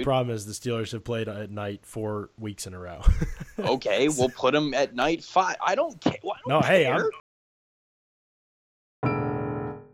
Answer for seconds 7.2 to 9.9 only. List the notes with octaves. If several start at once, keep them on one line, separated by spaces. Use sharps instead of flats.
E1 A2 D3 E6 D7